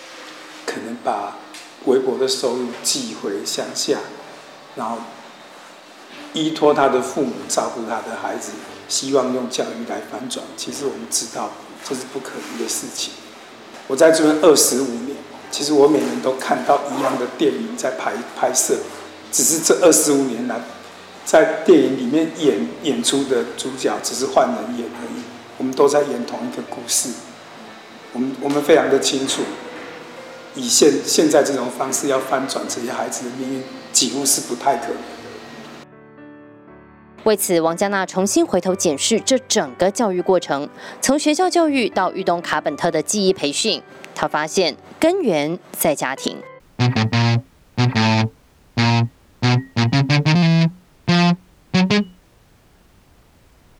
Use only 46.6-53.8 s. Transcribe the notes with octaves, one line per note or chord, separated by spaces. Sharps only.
B2
A2
A#2
B2
A2
A#2
B2
A#2
C#3
D3
D#3
F3
E3
F3
F#3
G#3